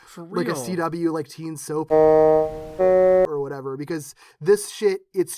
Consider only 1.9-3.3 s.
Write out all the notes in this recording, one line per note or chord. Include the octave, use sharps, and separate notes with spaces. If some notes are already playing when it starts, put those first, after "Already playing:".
Already playing: D#3
F#3